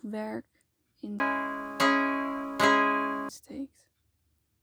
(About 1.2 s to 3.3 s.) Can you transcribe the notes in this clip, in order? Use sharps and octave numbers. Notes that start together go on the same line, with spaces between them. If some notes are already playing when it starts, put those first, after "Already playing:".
Already playing: G#3 C#4 E4 G#4
G#3 C#4 E4 G#4
G#3 C#4 E4 G#4